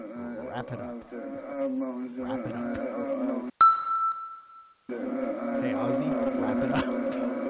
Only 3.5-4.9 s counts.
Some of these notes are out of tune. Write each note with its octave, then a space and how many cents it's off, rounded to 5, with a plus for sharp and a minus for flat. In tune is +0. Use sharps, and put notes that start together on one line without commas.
E6 +15